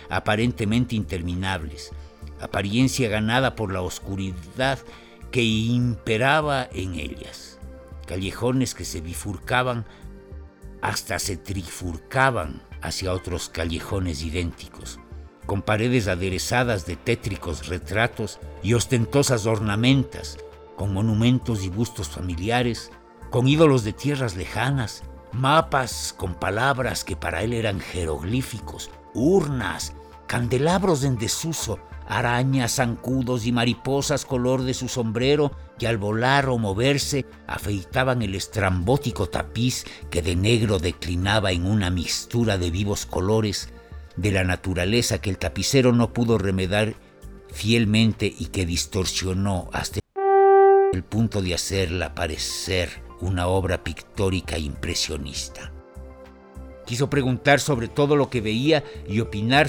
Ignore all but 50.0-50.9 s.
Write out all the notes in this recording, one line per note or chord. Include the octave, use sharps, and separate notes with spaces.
G4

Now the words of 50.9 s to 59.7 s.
el punto de hacerla parecer una obra pictórica impresionista. Quiso preguntar sobre todo lo que veía y opinar